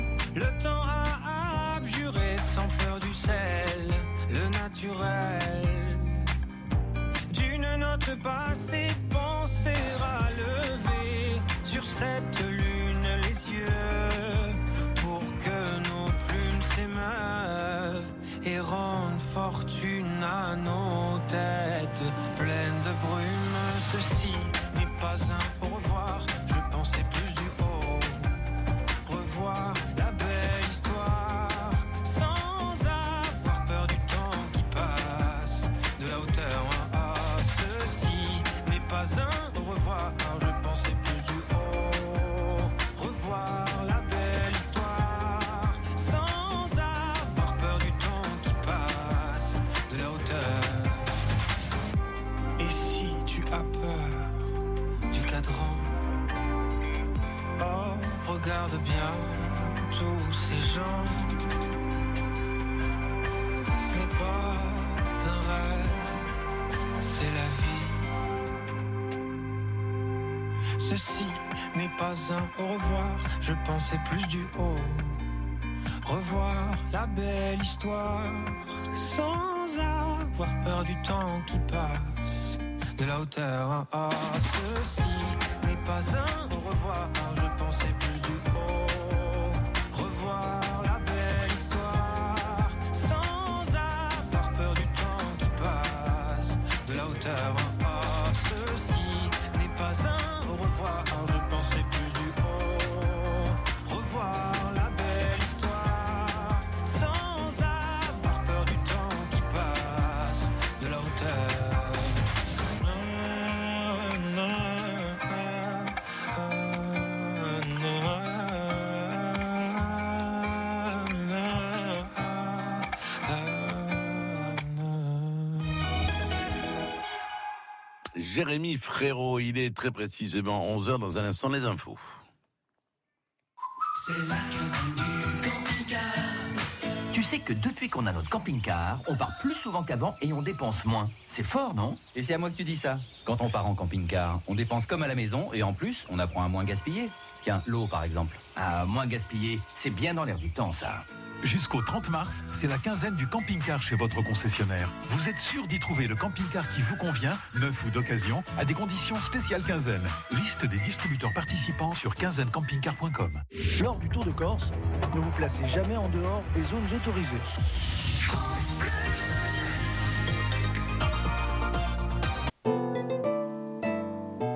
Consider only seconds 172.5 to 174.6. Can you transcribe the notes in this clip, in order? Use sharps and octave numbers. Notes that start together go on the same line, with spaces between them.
C3 F3 B3 A4
B4
C5
D3 A3 E4 D5
G2 D3 A3 E4 E5
B2 A4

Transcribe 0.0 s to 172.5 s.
Le temps a abjuré sans peur du sel, le naturel note passée, penser à lever sur cette lune les yeux pour que nos plumes s'émeuvent et rendent fortune à nos têtes pleines de brume. Ceci n'est pas un Ce n'est pas un rêve, c'est la vie. Ceci n'est pas un au revoir, je pensais plus du haut. Revoir la belle histoire sans avoir peur du temps qui passe de la hauteur. Ah, ceci n'est pas un au revoir, je pensais plus du haut. Ah, ceci n'est pas un au revoir, je pensais plus Jérémy Frérot. Il est très précisément 11h dans un instant les infos. C'est la quinzaine du camping-car. Tu sais que depuis qu'on a notre camping-car, on part plus souvent qu'avant et on dépense moins. C'est fort, non? Et c'est à moi que tu dis ça. Quand on part en camping-car, on dépense comme à la maison et en plus, on apprend à moins gaspiller. Tiens, l'eau par exemple. Ah, moins gaspiller, c'est bien dans l'air du temps, ça. Jusqu'au 30 mars, c'est la quinzaine du camping-car chez votre concessionnaire. Vous êtes sûr d'y trouver le camping-car qui vous convient, neuf ou d'occasion, à des conditions spéciales quinzaine. Liste des distributeurs participants sur quinzainecampingcar.com. Lors du Tour de Corse, ne vous placez jamais en dehors des zones autorisées.